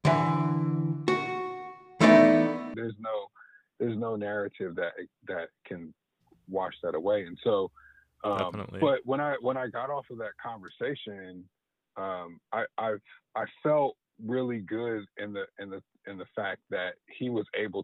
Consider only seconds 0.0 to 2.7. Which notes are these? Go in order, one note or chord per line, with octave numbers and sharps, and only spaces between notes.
D3 E3
F#4
E3 A3 B3 D#4 C5 D5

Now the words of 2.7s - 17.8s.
There's no there's no narrative that that can wash that away. And so, um, but when I when I got off of that conversation, um, I I've, I felt really good in the in the in the fact that he was able